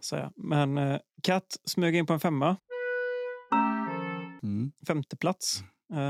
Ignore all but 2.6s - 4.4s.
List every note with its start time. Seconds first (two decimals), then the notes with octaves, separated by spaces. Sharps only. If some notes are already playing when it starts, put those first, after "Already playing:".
2.71 B4
3.52 A3 C#4 G4 A#5 E6
3.86 D#3 F3 A4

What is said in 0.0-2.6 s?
säga. Men uh, Kat smög in på en femma.